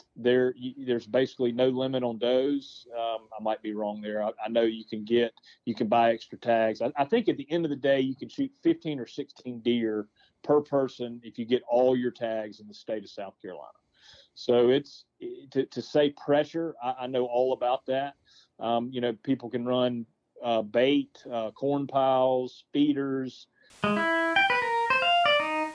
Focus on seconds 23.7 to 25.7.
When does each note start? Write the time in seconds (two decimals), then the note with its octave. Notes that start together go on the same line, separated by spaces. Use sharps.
23.84 G#3
23.96 E4
24.36 G5
24.50 B4
24.62 A#4
24.90 C5
25.02 F5
25.26 D5
25.40 D#4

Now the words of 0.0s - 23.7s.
there, there's basically no limit on does. Um, I might be wrong there. I, I, know you can get, you can buy extra tags. I, I, think at the end of the day, you can shoot 15 or 16 deer per person if you get all your tags in the state of South Carolina. So it's to, to say pressure. I, I know all about that. Um, you know, people can run uh, bait, uh, corn piles, feeders,